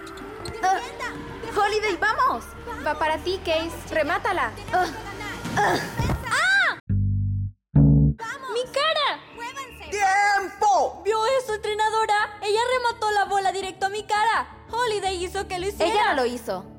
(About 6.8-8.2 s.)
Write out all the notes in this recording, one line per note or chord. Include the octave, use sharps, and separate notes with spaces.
G1
C2 D3 A3 C#4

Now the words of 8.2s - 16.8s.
¡Vamos! ¡Mi cara! ¡Tiempo! ¿Vio eso, entrenadora? Ella remató la bola directo a mi cara. Holiday hizo que lo hiciera. Ella no lo hizo.